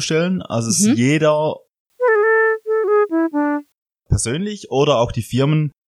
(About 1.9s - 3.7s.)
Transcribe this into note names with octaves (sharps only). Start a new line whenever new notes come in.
B4
A4
G#4
A4
A4
F#4
G#4
E4
D4